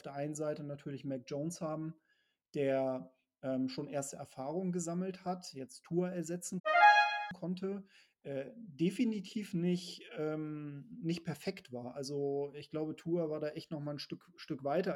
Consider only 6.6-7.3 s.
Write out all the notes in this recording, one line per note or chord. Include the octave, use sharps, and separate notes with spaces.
D#5
F5
G#5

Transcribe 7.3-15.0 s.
konnte, äh, definitiv nicht, ähm, nicht perfekt war. Also ich glaube, Tour war da echt noch mal ein Stück, Stück weiter